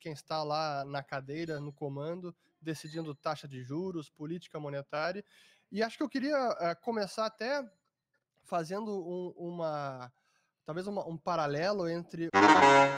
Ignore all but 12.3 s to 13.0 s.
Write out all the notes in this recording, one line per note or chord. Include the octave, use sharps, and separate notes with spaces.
G2
G#2
D#3
F#2
C#3